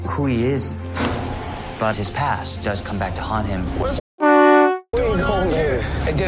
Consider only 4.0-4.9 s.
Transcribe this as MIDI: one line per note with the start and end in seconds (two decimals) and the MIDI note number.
4.22 4.65 62
4.22 4.74 66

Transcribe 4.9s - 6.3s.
going on here? Did